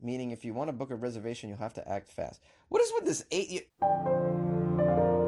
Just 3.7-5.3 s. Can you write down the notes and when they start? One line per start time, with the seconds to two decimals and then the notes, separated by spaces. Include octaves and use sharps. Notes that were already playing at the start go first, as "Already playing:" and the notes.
3.82 F2 D3 F3 D5 G5
4.06 C5
4.78 D5
4.88 F5
4.97 A#4 D5